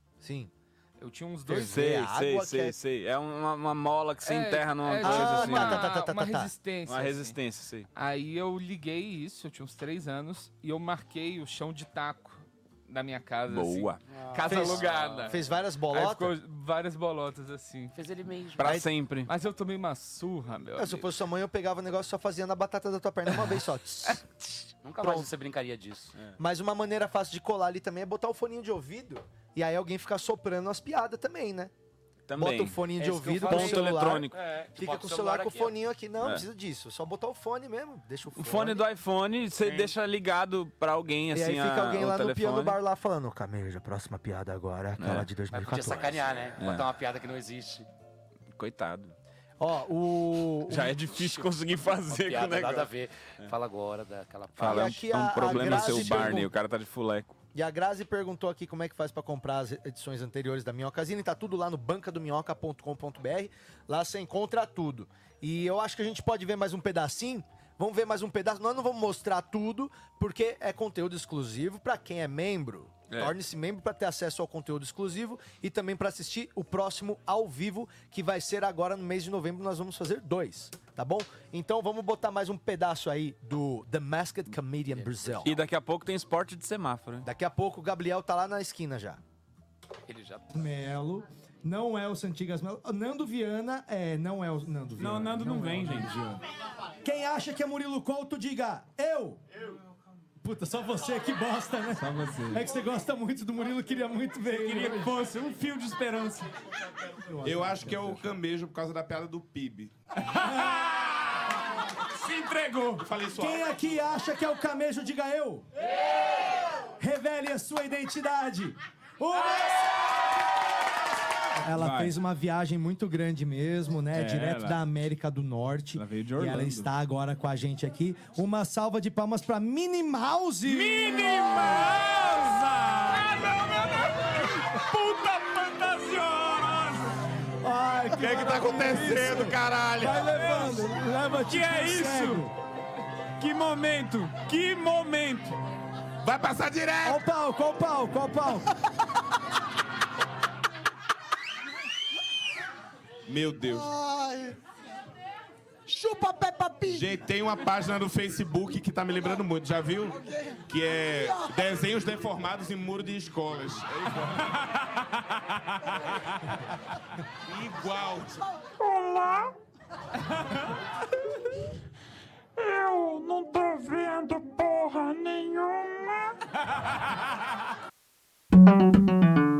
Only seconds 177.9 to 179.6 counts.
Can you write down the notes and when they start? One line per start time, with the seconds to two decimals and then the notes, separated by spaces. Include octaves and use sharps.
178.52 F#3
178.67 G3
178.80 F#3
178.94 G3
179.08 F#3
179.22 E3
179.36 D3